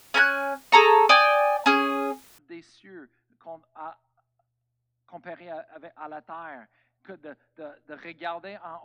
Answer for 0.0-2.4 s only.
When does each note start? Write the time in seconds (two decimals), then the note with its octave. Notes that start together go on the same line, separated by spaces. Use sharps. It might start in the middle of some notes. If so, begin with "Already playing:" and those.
0.14 C#4 G#5 A#5 F#6
0.72 G#4 A4 A#5 C#6
1.09 D5 G5 G#5 D#6
1.66 C#4 G#4